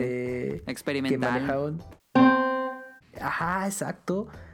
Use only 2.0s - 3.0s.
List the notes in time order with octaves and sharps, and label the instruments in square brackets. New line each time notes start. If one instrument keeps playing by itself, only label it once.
[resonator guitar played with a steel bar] C4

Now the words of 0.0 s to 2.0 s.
de- que Experimental. manejaron.